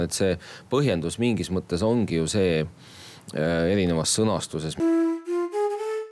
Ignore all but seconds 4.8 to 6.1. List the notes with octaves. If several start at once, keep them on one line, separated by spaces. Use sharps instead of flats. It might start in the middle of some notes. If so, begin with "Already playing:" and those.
Already playing: E4
F4
G#4
G#4
A4